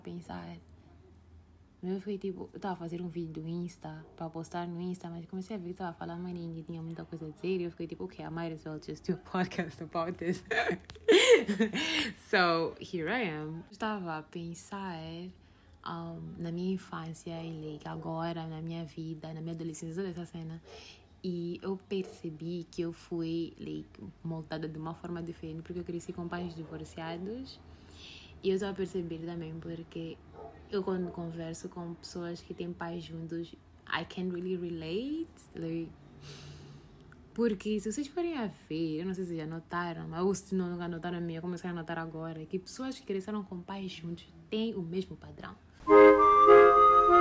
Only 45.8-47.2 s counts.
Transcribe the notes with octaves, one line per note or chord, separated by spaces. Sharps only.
D#4 G#4 C5 C6
D6
F4 G#4 C5 D#6
F4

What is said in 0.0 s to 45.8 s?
pensar. Eu fui tipo, eu estava a fazer um vídeo do Insta, para postar no Insta, mas comecei a ver que estava falando, mas ninguém tinha muita coisa a dizer. E eu fiquei tipo, ok, I might as well just do a podcast about this. so, here I am. Eu estava a pensar um, na minha infância e agora na minha vida, na minha adolescência, toda essa cena. E eu percebi que eu fui like, moldada de uma forma diferente porque eu cresci com pais divorciados. E eu estou a perceber também porque eu quando converso com pessoas que têm pais juntos, I can't really relate. Like, porque se vocês forem a ver, eu não sei se já notaram, mas ou se não nunca notaram minha, comecei a notar agora, que pessoas que cresceram com pais juntos têm o mesmo padrão.